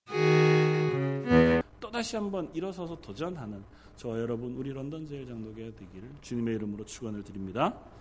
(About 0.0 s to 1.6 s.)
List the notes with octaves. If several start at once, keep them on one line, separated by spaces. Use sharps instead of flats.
D#3 F#4 G#4
C#3
E2 B3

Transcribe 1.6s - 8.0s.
또다시 한번 일어서서 도전하는 저 여러분 우리 런던 제일장로교회 되기를 주님의 이름으로 축원을 드립니다.